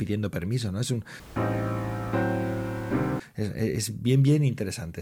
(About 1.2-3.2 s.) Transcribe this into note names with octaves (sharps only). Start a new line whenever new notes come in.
A1 A2 G3 C4 D#4
A2 F#3 C4
D2 C3 D#3 G3